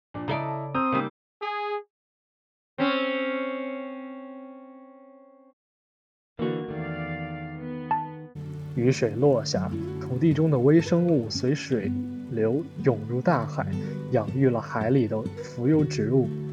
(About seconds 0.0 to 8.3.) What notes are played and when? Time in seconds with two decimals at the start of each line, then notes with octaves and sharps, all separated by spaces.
0.14 A#2 F3 D4
0.28 C#3 E4 A4 D5 D#5 A#5
0.75 C4 A#5 D#6 E6 G6
0.92 C#3 G3 A#3 D#4
1.42 G#4
2.78 C4 C#4
6.39 D3 E3 A#3 F#4
6.68 E2 D#3 A3 D5 F5
7.57 B3
7.91 A5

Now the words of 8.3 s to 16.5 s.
雨水落下，土地中的微生物随水流涌入大海，养育了海里的浮游植物，